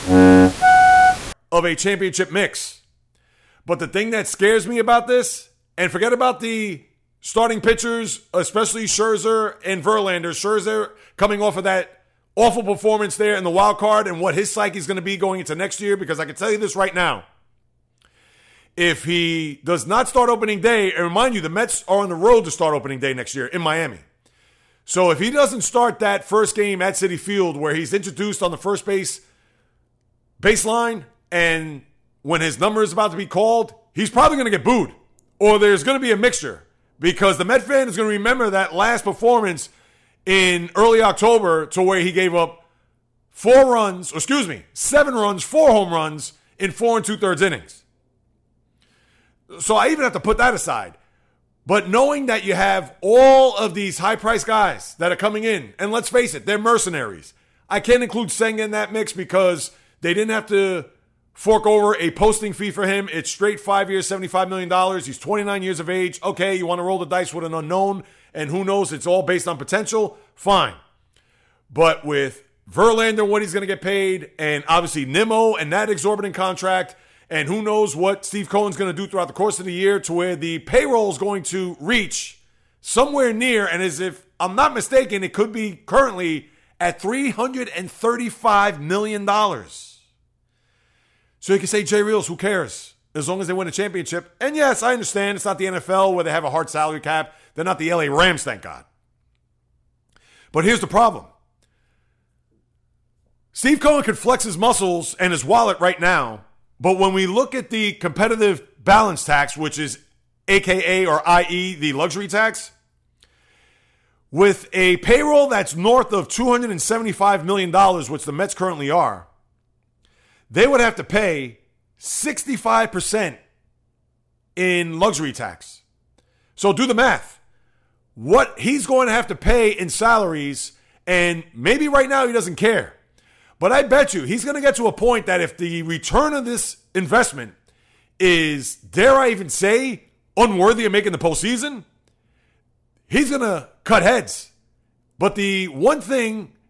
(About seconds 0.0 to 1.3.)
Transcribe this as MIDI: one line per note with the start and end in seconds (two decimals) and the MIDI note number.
0.06 0.45 42
0.63 1.09 78